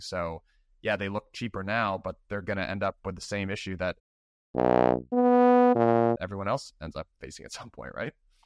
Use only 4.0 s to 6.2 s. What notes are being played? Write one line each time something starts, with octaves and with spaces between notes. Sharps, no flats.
B1
B3
A#2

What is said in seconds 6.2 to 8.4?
everyone else ends up facing at some point, right?